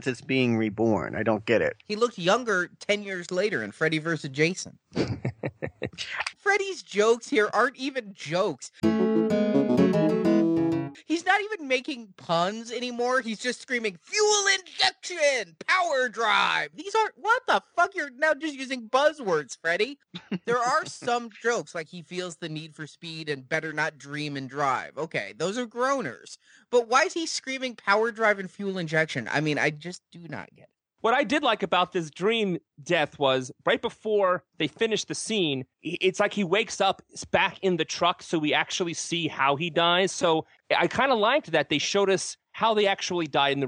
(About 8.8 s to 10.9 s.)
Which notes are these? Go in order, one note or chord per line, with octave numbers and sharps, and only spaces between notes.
E3 A3 C#4
F#3
E3
G#3 B3
C#3
B2
C#3 F#3 A3
E3 G#3
D#3
F#3 A3
E3 G#3 B3
C#3
C#3